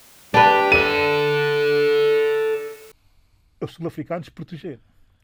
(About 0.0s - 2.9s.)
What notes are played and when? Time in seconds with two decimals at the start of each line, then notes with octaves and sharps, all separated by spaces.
0.34 D4 G4 B4
0.72 A4 D5 D#7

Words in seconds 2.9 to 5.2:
os sul-africanos proteger.